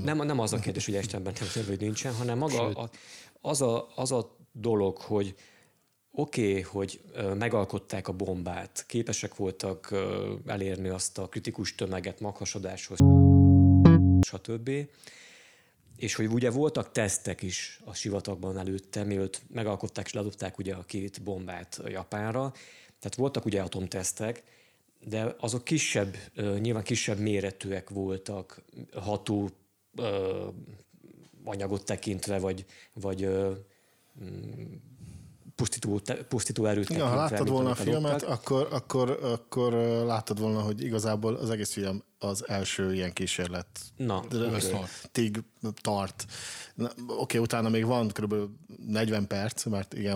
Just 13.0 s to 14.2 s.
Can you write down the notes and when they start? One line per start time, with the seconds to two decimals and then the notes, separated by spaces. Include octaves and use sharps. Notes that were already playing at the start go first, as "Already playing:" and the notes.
Already playing: F#2 C#3
13.85 E3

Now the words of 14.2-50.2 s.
stb., és hogy ugye voltak tesztek is a sivatagban előtte, mielőtt megalkották és ledobták ugye a két bombát Japánra, tehát voltak ugye atomtesztek, de azok kisebb, nyilván kisebb méretűek voltak, ható anyagot tekintve, vagy, vagy pusztító, pusztító erőt ja, ha láttad volna a filmet, akkor, akkor, akkor láttad volna, hogy igazából az egész film az első ilyen kísérlet. Na, Tig tart. Oké, okay, utána még van kb. 40 perc, mert igen,